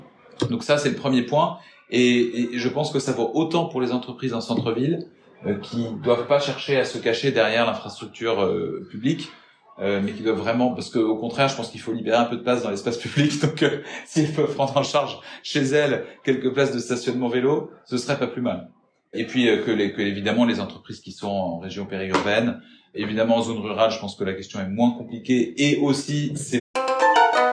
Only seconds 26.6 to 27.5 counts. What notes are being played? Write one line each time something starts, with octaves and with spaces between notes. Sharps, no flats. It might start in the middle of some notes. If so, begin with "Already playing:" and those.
C4
C4
D#3 C5 A5
A4 A#4 F5 F#5
B3 D#5 F#5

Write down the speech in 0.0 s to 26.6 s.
Donc ça, c'est le premier point. Et, je pense que ça vaut autant pour les entreprises en centre-ville euh, qui doivent pas chercher à se cacher derrière l'infrastructure euh, publique, euh, mais qui doivent vraiment, parce qu'au contraire, je pense qu'il faut libérer un peu de place dans l'espace public. Donc, euh, s'ils peuvent prendre en charge chez elles quelques places de stationnement vélo, ce serait pas plus mal. Et puis que, les, que évidemment les entreprises qui sont en région périurbaine, évidemment en zone rurale, je pense que la question est moins compliquée et aussi c'est